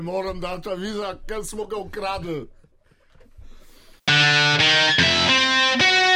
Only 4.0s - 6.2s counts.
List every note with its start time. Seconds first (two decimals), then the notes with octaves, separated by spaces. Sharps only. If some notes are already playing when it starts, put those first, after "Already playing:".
4.08 D3
4.60 D#3
4.99 F2 E5
5.29 C4
5.81 F#4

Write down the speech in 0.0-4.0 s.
morem dati viza, ker smo ga ukradli.